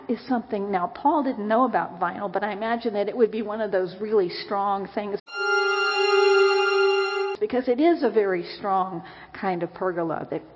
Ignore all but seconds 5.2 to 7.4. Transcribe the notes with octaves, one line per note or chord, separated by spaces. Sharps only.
G4 G#4 F6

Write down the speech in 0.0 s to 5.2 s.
is something, now Paul didn't know about vinyl, but I imagine that it would be one of those really strong things